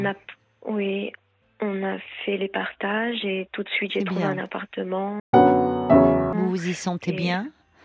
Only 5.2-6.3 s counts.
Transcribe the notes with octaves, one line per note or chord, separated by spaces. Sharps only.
F#2 D3 F#3 B3 F#5
E2 C#3 F#3 C#4 E5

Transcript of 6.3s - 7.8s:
Vous vous y sentez Et- bien?